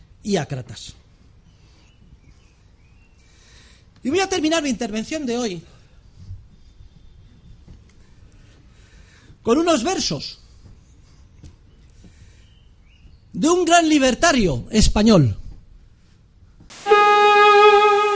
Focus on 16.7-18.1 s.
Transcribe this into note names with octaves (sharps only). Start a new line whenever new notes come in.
G#4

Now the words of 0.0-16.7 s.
y ácratas. Y voy a terminar mi intervención de hoy con unos versos de un gran libertario español,